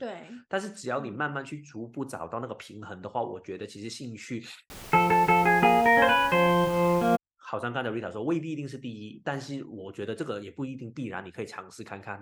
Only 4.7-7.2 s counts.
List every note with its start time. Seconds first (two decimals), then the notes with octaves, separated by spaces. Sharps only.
4.93 F3 A4
5.10 A4
5.28 F3 A4
5.45 G#4
5.62 A#3 G#4
5.86 A#4
5.97 C#4
6.02 C5
6.09 B4
6.32 F3 C5
6.67 F3
7.01 A#3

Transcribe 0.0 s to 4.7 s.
对，但是只要你慢慢去逐步找到那个平衡的话，我觉得其实兴趣。